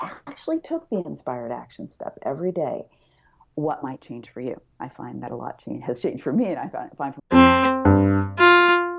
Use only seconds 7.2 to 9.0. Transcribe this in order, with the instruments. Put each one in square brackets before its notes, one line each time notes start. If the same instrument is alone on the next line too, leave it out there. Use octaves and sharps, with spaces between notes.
[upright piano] F2 [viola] C4
[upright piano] G2
[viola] F4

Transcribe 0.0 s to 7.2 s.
actually took the inspired action step every day what might change for you. I find that a lot change, has changed for me, and I find, find for